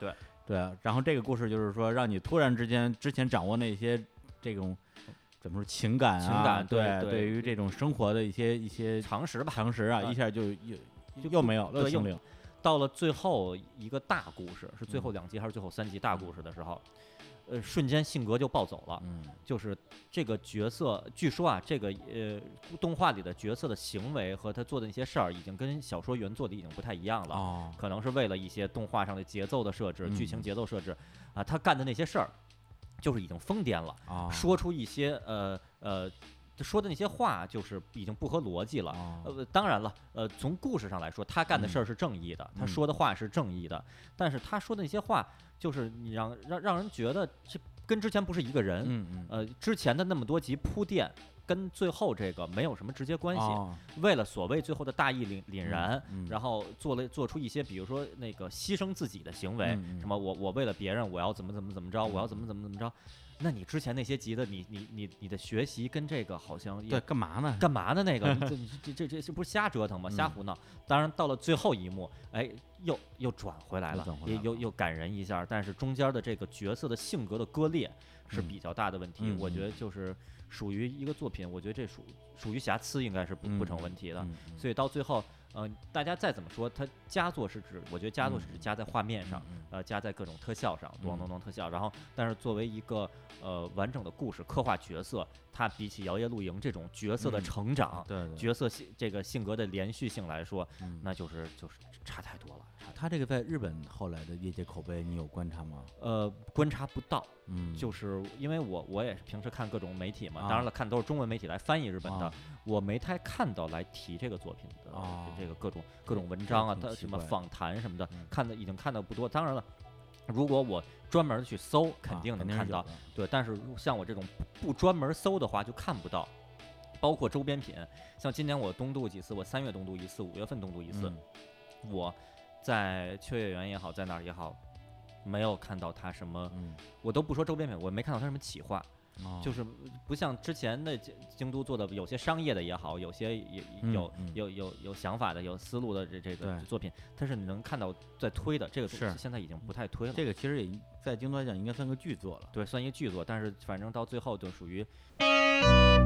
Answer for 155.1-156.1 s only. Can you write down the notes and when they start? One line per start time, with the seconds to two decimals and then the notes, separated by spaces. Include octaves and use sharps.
155.21 C#4 D#5
155.62 B1 B4 D5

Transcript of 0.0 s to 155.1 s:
对对，然后这个故事就是说，让你突然之间之前掌握那些这种怎么说情感啊，情感对对对于这种生活的一些一些常识吧。常识啊，啊一下就又又没有了。到了最后一个大故事，是最嗯后两集还是最后三集大故事的时候，呃，瞬间性格就暴走了。嗯就是这个角色，据说啊，这个呃动画里的角色的行为和他做的那些事儿，已经跟小说原作的已经不太一样了。哦，可能是为了一些动画上的节奏的设置、嗯剧情节奏设置啊，他干的那些事儿，就是已经疯癫了，啊，说出一些呃呃。说的那些话就是已经不合逻辑了。哦呃，当然了，呃，从故事上来说，他干的事儿是正义的，他嗯说的话是正义的，但是他说的那些话，就是你让让让人觉得这跟之前不是一个人。嗯嗯呃，之前的那么多集铺垫，跟最后这个没有什么直接关系。哦为了所谓最后的大义凛凛然，嗯嗯然后做了做出一些，比如说那个牺牲自己的行为，什么我我为了别人我要怎么怎么怎么着，我要怎么怎么怎么着，那你之前那些集的，你你你你的学习跟这个好像对，干嘛呢？干嘛呢？那个， 这这这这这不是瞎折腾吗？瞎胡闹。当然，到了最后一幕，哎，又又转回来了又转，回来了也又又感人一下。但是中间的这个角色的性格的割裂是嗯比较大的问题。嗯我觉得就是属于一个作品，我觉得这属属于瑕疵，应该是不不成问题的。所以到最后，呃，大家再怎么说，它佳作是指，我觉得佳作是指加在画面上，嗯呃，加在各种特效上，嗯。咚咚咚特效。然后，但是作为一个呃完整的故事刻画角色，它比起《摇曳露营》这种角色的嗯。成长，对对，角色性这个性格的连续性来说，嗯。那就是就是差太多了。他这个在日本后来的业界口碑，你有观察吗？呃，观察不到，嗯，就是因为我我也是平时看各种媒体嘛，啊。当然了，看都是中文媒体来翻译日本的，啊我没太看到来提这个作品的、哦这个各种各种文章啊，这挺奇怪它什么访谈什么的，嗯看的已经看的不多。当然了，如果我专门去搜，肯定啊能看到。对，但是如像我这种不不专门搜的话，就看不到。包括周边品，像今年我东渡几次，我三月东渡一次，五月份东渡一次，嗯我在秋叶原也好，在哪儿也好，没有看到他什么，嗯，我都不说周边品，我没看到他什么企划，哦就是不像之前的京京都做的有些商业的也好，有些有嗯有嗯有有有想法的、有思路的这这个作品，它是你能看到在推的，这个是现在已经不太推了。这个其实也在京都来讲应该算个巨作了，对，算一个巨作，但是反正到最后就属于